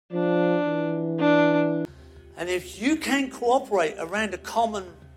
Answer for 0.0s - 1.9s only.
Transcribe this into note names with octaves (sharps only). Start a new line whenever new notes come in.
F3 D4
E3
D4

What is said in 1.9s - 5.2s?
And if you can cooperate around a common